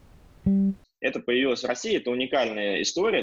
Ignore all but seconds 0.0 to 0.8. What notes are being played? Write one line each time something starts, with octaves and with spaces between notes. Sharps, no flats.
G3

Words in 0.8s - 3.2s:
это появилось в России, это уникальная история.